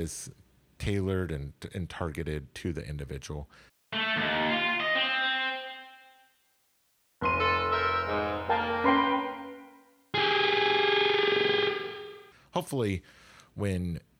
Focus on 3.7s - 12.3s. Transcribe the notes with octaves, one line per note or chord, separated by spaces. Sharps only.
A3
D#2
F4
D#5
C4
F1 C6 D#7
A4
A#4 C5 E5
G#2
A#3 A#4 G5 A5
C#4 B4 G5 A#5 C6
G4 G#4